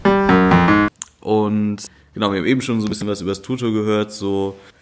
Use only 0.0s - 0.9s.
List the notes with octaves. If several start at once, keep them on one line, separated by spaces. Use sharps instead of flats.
G3
F#2
F2
G#2